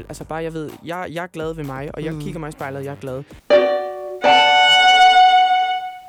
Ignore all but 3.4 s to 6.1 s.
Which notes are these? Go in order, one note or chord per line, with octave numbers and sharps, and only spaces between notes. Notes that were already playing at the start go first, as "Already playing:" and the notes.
F#4 D5
D5 F#5 A5